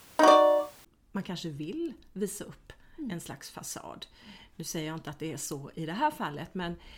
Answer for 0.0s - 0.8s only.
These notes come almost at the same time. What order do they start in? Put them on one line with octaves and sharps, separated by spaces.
D#4 F#4 D5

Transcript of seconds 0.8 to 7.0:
man kanske vill visa upp en slags fasad. Nu säger jag inte att det är så i det här fallet men